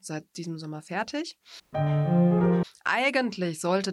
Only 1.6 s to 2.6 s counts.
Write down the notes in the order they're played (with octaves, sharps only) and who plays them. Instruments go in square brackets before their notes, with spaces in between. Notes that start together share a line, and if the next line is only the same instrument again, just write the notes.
[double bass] D3 [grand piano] D#5 G5
[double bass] F3
[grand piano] G#4
G4 A#4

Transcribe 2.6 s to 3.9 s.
Eigentlich sollte